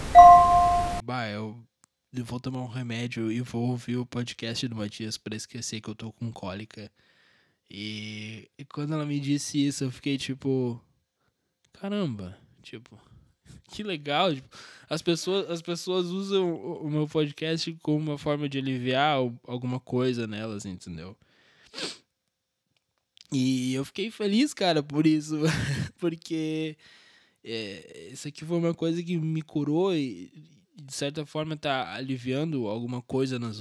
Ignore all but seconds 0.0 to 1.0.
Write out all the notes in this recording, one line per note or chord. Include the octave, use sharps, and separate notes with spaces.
F5 C6